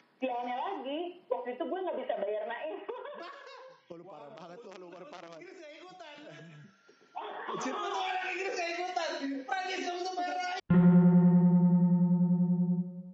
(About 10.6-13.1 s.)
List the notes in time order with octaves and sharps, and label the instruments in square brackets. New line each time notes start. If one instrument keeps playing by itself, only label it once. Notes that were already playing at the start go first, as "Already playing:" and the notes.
[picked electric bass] F3 F#3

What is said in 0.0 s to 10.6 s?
sialnya lagi waktu itu gue nggak bisa bayar naif Oh, lu parah banget tuh, lu parah parah banget. Inggris nggak ikutan. Lu tuh anak Inggris nggak ikutan. Prancis kamu tuh merah